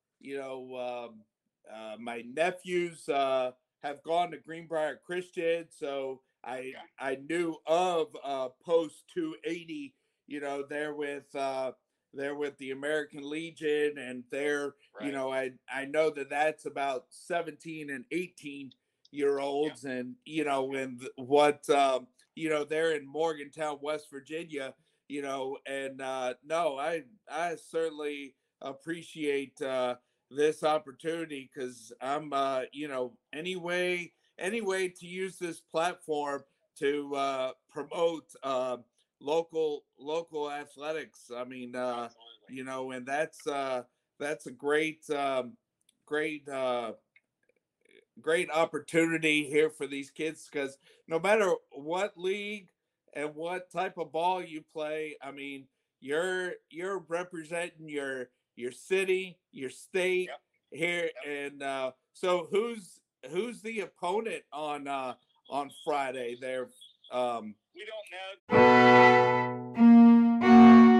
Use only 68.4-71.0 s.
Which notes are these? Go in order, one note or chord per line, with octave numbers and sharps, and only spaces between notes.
B2 A4 B4
A#3
A#3 F#4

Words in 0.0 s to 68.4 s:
you know um uh my nephews uh have gone to greenbrier christian so i Yeah. i knew of uh post 280 you know they're with uh they're with the american legion and they're you know i i know that that's about 17 and 18 year olds and you know and what um you know they're in morgantown west virginia you know and uh no i i certainly appreciate uh this opportunity because i'm uh you know anyway any way to use this platform to uh promote uh local local athletics. I mean uh you know and that's uh that's a great um great uh great opportunity here for these kids because no matter what league and what type of ball you play i mean you're you're representing your your city your state Yep. here and uh so who's who's the opponent on uh on friday there um we don't know.